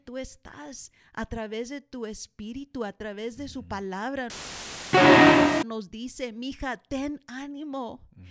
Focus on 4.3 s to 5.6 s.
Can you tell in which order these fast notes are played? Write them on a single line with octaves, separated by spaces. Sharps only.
F#4 C#5 D4 E4 D#5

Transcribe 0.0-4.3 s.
tú estás, a través de tu espíritu, a través de su mm. palabra,